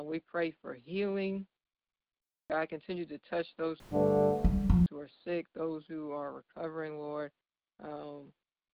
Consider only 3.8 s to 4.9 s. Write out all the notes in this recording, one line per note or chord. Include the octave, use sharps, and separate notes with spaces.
G2 D3 A3
G3
F3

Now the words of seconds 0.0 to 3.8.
we pray for healing. God, continue to touch those